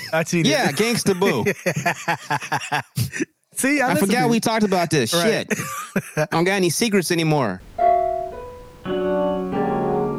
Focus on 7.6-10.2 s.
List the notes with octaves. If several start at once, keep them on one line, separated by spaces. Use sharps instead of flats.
F#4 E5 F5
B4
F#3 C#4 D4 F#4 F#5
D3 F#3 G#3 A#3 C#4 G4 D5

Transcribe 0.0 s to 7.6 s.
I cheated. Yeah, Gangsta Boo. See, I, I forgot we talked about this. Right. Shit, I don't got any secrets anymore.